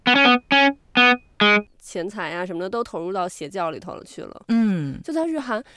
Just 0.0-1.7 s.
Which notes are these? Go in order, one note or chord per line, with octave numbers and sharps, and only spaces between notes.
B3
C#4
B3
C#4
B3
G#3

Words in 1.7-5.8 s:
钱财呀、啊、什么的都投入到邪教里头了去了。嗯，就在日韩，